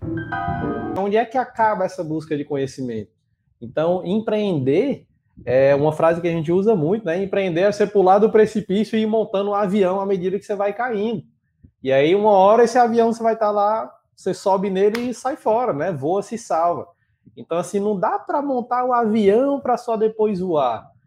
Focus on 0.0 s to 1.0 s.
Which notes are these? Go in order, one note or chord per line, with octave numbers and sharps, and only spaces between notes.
A#1 E3
G6
F5 G5 B5 D#6 F#6 G6
B1
A3 A#3 D4 F4 G#4
A2 F#4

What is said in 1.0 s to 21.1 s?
Onde é que acaba essa busca de conhecimento? Então, empreender é uma frase que a gente usa muito, né? Empreender é você pular do precipício e ir montando um avião à medida que você vai caindo. E aí, uma hora, esse avião você vai estar lá, você sobe nele e sai fora, né? Voa, se salva. Então, assim, não dá para montar o um avião para só depois voar.